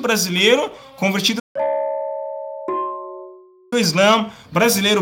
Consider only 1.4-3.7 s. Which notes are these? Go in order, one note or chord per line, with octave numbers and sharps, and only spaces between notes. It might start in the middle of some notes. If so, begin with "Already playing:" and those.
C#5 D#5 A5
F#4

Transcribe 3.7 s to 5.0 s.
ao Islã, brasileiro